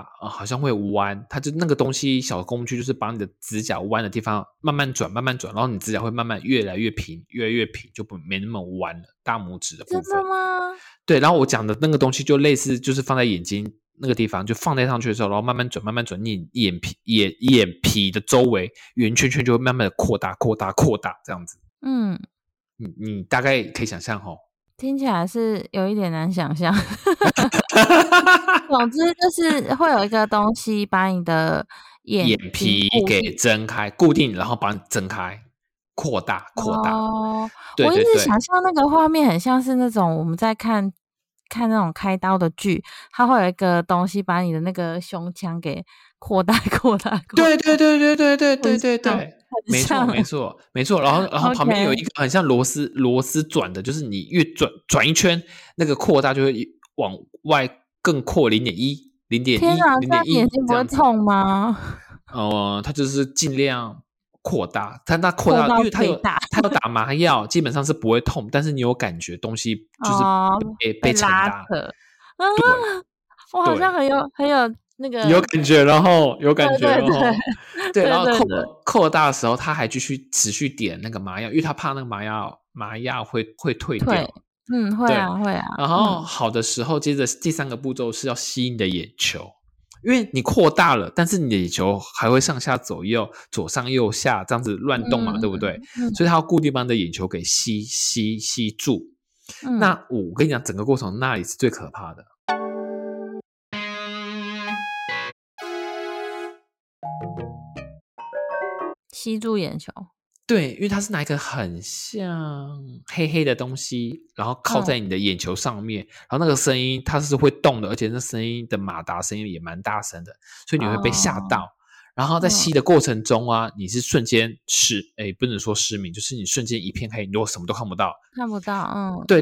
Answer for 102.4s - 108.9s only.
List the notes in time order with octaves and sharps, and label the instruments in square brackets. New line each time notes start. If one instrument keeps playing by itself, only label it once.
[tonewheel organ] A3 G4 [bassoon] D4 [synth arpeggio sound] F#5 A5 C#6
[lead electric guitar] G#3
[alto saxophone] G#5
[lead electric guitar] B4 C#5
[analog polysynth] F4 G#4 E5 F#5 G#5
[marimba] D#3 [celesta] F5 G#5
[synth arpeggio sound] A2 F3
F2 B2 A#3
C2 D5 D#5
[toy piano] G#5 A#5 C6
C5 D5 G#5
C#5 E5 A#5 C#6
F#4 G4 F#5 C6
D#4 F4 A4 E5 B5 C#6